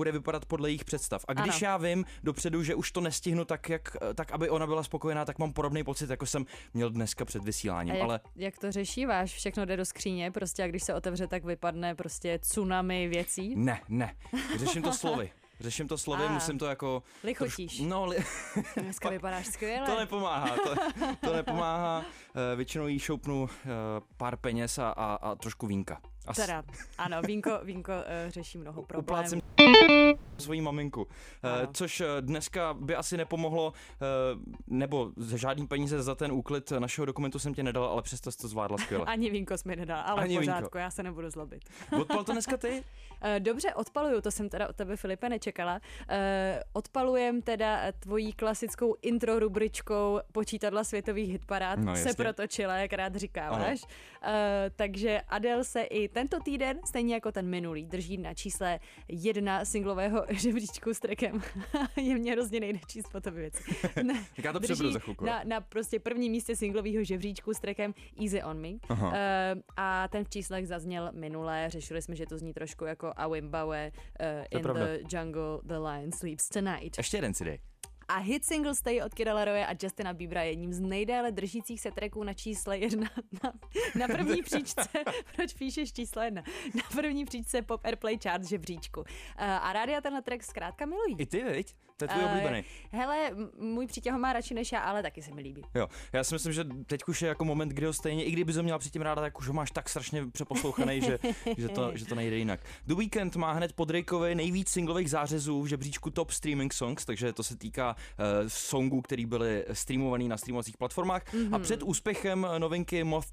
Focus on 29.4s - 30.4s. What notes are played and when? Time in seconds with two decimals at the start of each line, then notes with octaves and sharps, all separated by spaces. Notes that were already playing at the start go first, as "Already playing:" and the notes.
29.59 D4
29.67 B3
29.74 A4
29.81 E4
29.89 D4